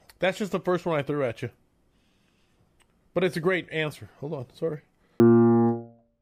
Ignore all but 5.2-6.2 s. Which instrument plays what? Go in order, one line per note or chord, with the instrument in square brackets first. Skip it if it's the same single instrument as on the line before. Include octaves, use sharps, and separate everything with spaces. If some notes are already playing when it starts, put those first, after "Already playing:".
Already playing: [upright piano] A#2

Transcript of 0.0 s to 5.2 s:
that's just the first one I threw at you. But it's a great answer. Hold on, sorry,